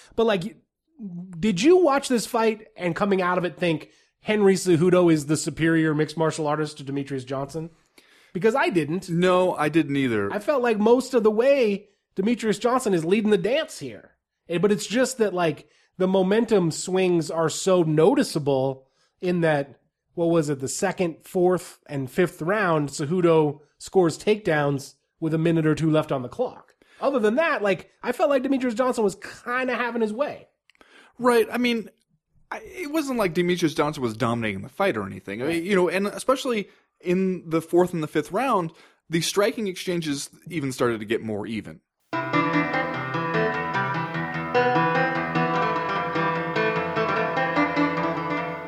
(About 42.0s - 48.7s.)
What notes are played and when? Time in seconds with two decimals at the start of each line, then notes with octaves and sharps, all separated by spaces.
42.13 C3 E4
42.33 E3 D4
42.53 E2 D4
42.73 E2 C4
42.94 C3
43.14 E3
43.34 E2 A3
43.54 E2
43.74 C3 G3
43.94 E3
44.14 E2
44.34 E2
44.54 C3 B3
44.75 E3
44.94 E2 C4
45.15 E2
45.35 E3 B3
45.54 F2 G3
45.62 A3
45.76 E3
45.89 G3
45.95 F2
46.15 E3 G3
46.35 F2
46.56 E3 A3
46.76 F2
46.96 E3 A3
47.08 G3
47.16 F2 A3
47.36 E3 C4
47.56 F2 D4
47.76 E3 D4
47.97 F2
48.03 E4
48.17 E3
48.30 D4
48.37 F2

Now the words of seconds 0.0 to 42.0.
But like, did you watch this fight and coming out of it think Henry Cejudo is the superior mixed martial artist to Demetrious Johnson? Because I didn't. No, I didn't either. I felt like most of the way Demetrious Johnson is leading the dance here. But it's just that like the momentum swings are so noticeable in that what was it, the second, fourth, and fifth round, Cejudo scores takedowns with a minute or two left on the clock. Other than that, like I felt like Demetrious Johnson was kind of having his way. Right. I mean, I, it wasn't like Demetrious Johnson was dominating the fight or anything. I mean, you know, and especially in the fourth and the fifth round, the striking exchanges even started to get more even.